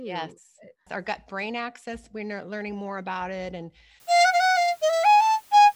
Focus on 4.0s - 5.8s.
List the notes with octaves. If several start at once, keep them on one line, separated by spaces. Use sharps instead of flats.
F5
F#5
F5
F#5
F5
D#5
E5
G#5
A5
G#5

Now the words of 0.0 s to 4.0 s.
Yes, our gut brain axis. We're learning more about it, and